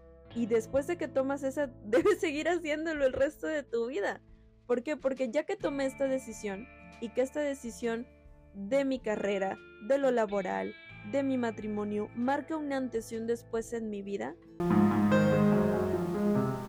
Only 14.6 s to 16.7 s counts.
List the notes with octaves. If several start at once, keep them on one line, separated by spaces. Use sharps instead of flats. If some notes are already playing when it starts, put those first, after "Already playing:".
Already playing: F3
G#2
G#2
D#3 C5
G#3
F#2
F#2
F3
G#3
C3